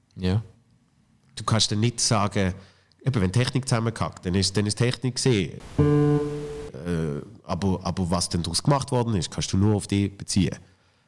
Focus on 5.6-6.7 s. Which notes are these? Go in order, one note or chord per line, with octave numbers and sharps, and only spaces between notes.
D3